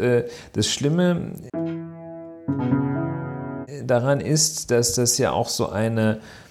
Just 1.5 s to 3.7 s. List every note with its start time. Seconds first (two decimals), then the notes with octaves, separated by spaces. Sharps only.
1.54 E3
2.48 C#3
2.59 B2
2.71 C#3
2.95 E3